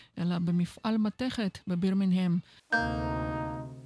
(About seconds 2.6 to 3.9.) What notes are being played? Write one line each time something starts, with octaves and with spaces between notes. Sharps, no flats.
D2 C3 A#3 D#4 G6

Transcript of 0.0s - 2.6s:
אלא במפעל מתכת בבירמינהם.